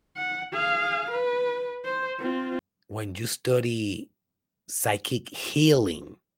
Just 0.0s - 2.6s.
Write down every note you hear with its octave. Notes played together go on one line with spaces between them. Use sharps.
F#5
G#4 F5
B4
C5
C4 F4